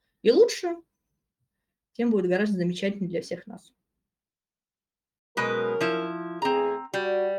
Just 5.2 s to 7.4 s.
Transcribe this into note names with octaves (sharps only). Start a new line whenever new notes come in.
B2 F#3 G#3 C#4 A#4 B4
F3 E4
E2 A3 C4 G#4 A#5
G3 F#4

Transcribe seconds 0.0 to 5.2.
и лучше, тем будет гораздо замечательнее для всех нас.